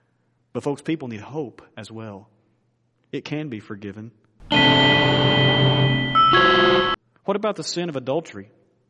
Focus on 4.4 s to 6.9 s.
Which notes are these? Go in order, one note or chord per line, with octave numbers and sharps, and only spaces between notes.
C3 A3 D4 B6 D#7 G7
E6
F4 F#4 C5 C#6 G#6